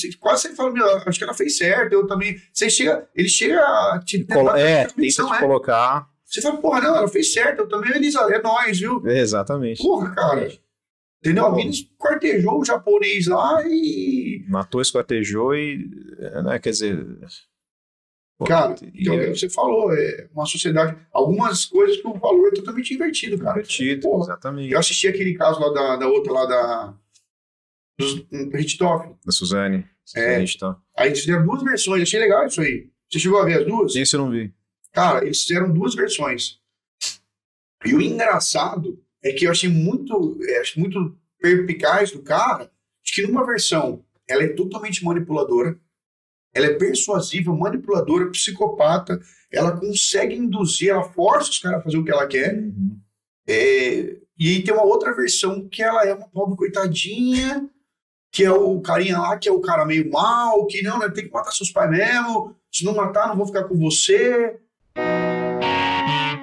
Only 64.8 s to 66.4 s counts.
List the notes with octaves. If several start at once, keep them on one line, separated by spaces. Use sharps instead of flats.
B2 F3 D#4
A#3 C#4 F#4 A#5
D3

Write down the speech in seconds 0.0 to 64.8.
quase sempre fala, acho que ela fez certo, eu também. Você chega, ele chega a te. Colo é, tenta te é. colocar. Você fala, porra, não, ela fez certo, eu também, Elisa, é nóis, viu? É, exatamente. Porra, cara. Entendeu? A mina esquartejou o japonês lá e. Matou, esquartejou e. Né, quer dizer. Cara, então, é... você falou, é uma sociedade. Algumas coisas que o valor é totalmente invertido, cara. Invertido, Porra, exatamente. Eu assisti aquele caso lá da, da outra, lá da. Dos Richthofen. Da Suzane. É. Richthofen. Aí eles fizeram duas versões, achei legal isso aí. Você chegou a ver as duas? Esse eu não vi. Cara, eles fizeram duas versões. E o engraçado é que eu achei muito, é, muito perpicaz do cara, de que numa versão ela é totalmente manipuladora, ela é persuasiva, manipuladora, psicopata, ela consegue induzir, ela força os caras a fazer o que ela quer. Uhum. É, e aí tem uma outra versão que ela é uma pobre coitadinha, que é o carinha lá, que é o cara meio mal, que não, né, tem que matar seus pais mesmo, se não matar, não vou ficar com você.